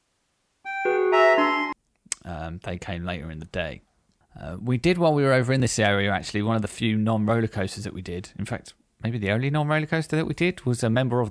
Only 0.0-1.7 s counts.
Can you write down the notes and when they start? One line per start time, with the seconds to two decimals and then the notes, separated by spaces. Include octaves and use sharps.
0.65 G5
0.85 F#4 G#4 B4
1.12 E5 G#5 A#5
1.38 D4 C6